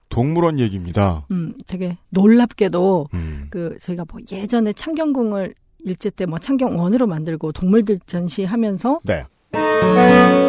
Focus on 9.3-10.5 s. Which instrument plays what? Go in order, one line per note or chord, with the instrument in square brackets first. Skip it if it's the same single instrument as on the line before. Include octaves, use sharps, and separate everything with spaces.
[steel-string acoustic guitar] A3 [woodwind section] D#4
[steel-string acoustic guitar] F#3
[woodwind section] B3
[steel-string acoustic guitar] C#4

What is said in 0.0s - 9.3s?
동물원 얘기입니다. 음, 되게 놀랍게도 음. 그 저희가 뭐 예전에 창경궁을 일제 때 뭐 창경원으로 만들고 동물들 전시하면서 네.